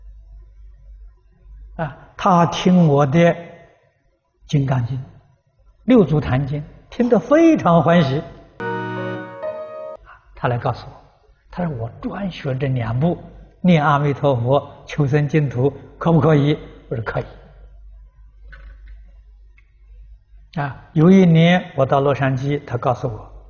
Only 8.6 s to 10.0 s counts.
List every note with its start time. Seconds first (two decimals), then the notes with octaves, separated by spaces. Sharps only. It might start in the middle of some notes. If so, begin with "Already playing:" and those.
Already playing: A#2 F#3 D#4 F#4 A#4
8.96 C#5
9.43 D#5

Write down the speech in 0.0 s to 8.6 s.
他听我的《金刚经》《六祖坛经》，听得非常欢喜，